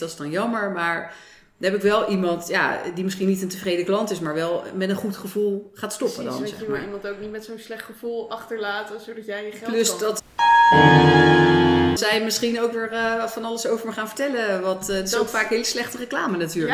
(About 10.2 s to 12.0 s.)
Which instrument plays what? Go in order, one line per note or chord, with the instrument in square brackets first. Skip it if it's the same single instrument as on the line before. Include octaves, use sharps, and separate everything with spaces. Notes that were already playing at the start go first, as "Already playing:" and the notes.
[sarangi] G#5 [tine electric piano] A#5
[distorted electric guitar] F2 F3 [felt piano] D3 D#3